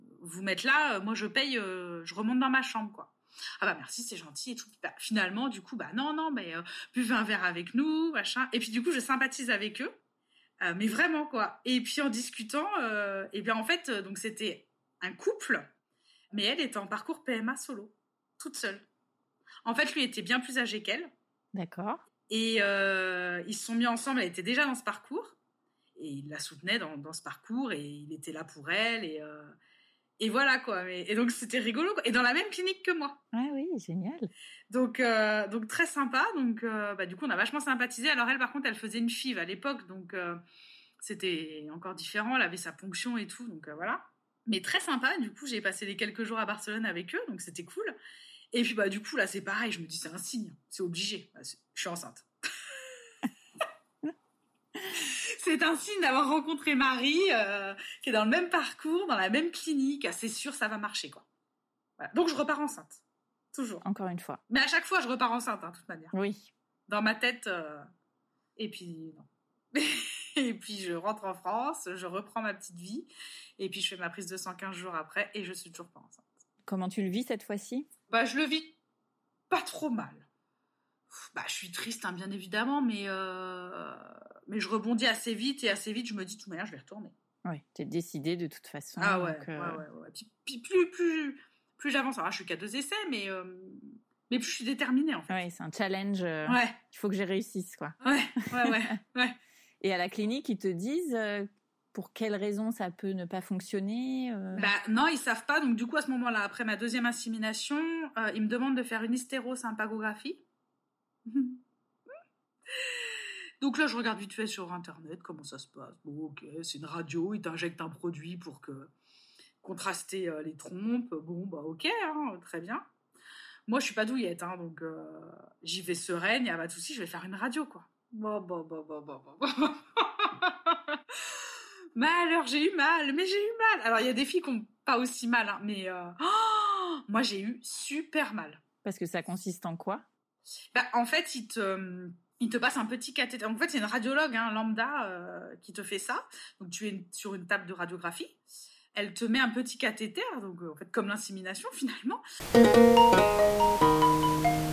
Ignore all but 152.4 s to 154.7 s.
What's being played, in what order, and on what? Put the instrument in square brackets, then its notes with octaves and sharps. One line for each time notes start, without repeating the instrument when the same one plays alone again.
[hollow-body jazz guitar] A#3 [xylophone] B4
[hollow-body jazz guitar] G#3
[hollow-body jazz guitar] A#3 [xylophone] B4
[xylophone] A#5
[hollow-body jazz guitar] F#3
[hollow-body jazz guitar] G#3 [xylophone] D#5
[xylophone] D#5
A#5
[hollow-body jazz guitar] D#3 [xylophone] B5
[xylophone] B5
B5
F5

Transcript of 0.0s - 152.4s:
vous mettre là, moi je paye, je remonte dans ma chambre quoi ah bah merci c'est gentil et tout. Bah, finalement du coup bah non non mais euh, buvez un verre avec nous machin. Et puis du coup je sympathise avec eux. Euh, mais vraiment quoi. Et puis en discutant euh, et bien en fait euh, donc c'était un couple mais elle était en parcours PMA solo toute seule. En fait lui était bien plus âgé qu'elle. D'accord. Et ils se sont mis ensemble elle était déjà dans ce parcours. Et il la soutenait dans, dans ce parcours et il était là pour elle et Et voilà quoi. Mais, et donc c'était rigolo. Quoi. Et dans la même clinique que moi. Ouais, oui, génial. Donc euh, donc très sympa. Donc euh, bah, du coup on a vachement sympathisé. Alors elle par contre elle faisait une FIV à l'époque, donc euh, c'était encore différent. Elle avait sa ponction et tout, donc euh, voilà. Mais très sympa. Du coup j'ai passé les quelques jours à Barcelone avec eux, donc c'était cool. Et puis bah du coup là c'est pareil. Je me dis c'est un signe, c'est obligé. Bah, je suis enceinte. c'est un signe d'avoir rencontré Marie, euh, qui est dans le même parcours, dans la même clinique. Ah, c'est sûr, ça va marcher, quoi. Voilà. Donc, je repars enceinte. Toujours. Encore une fois. Mais à chaque fois, je repars enceinte, hein, de toute manière. Oui. Dans ma tête. euh, Et puis, non. et puis, je rentre en France, je reprends ma petite vie. Et puis, je fais ma prise de sang 15 jours après et je suis toujours pas enceinte. Comment tu le vis cette fois-ci? Bah, je le vis pas trop mal. Bah, je suis triste, hein, bien évidemment, mais euh... mais je rebondis assez vite et assez vite, je me dis de toute manière, je vais retourner. Oui, t'es décidé de toute façon. Ah ouais, donc, ouais, euh, ouais, ouais. Puis, puis plus, plus, plus j'avance, alors je suis qu'à deux essais, mais euh... mais plus je suis déterminée en fait. ouais, c'est un challenge. euh, Ouais, Il faut que j'y réussisse, quoi. ouais, ouais, ouais, ouais. Et à la clinique, ils te disent euh, pour quelles raisons ça peut ne pas fonctionner euh, Bah non, ils savent pas. Donc du coup, à ce moment-là, après ma deuxième insémination, euh, ils me demandent de faire une hystérosympagographie. Donc là, je regarde vite fait sur internet comment ça se passe. Bon, ok, c'est une radio, ils t'injectent un produit pour que contraster euh, les trompes. Bon, bah ok, hein, très bien. Moi, je suis pas douillette, hein, donc euh, j'y vais sereine, y a pas de souci, je vais faire une radio, quoi. Bon, bon, bon, bon, bon, bon. Mais alors, j'ai eu mal, mais j'ai eu mal. Alors, il y a des filles qui ont pas aussi mal, hein, mais euh, moi, j'ai eu super mal. Parce que ça consiste en quoi? Bah, en fait, il te, il te passe un petit cathéter. En fait, c'est une radiologue, hein, lambda, euh, qui te fait ça. Donc, tu es sur une table de radiographie. Elle te met un petit cathéter, donc euh, en fait comme l'insémination finalement,